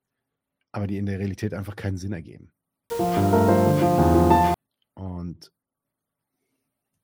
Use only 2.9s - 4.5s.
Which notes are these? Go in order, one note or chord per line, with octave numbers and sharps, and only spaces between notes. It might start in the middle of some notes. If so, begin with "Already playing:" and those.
Already playing: A#4
F3
G2
A3 A#4
F3 C5
D3
F3
E2
F3
F3 A5